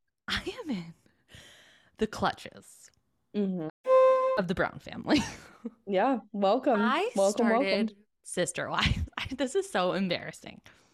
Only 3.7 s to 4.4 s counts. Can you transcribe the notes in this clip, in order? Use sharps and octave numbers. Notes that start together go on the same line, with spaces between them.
C5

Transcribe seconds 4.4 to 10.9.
of the Brown family. Yeah, welcome. I welcome, started welcome. sister wives. This is so embarrassing.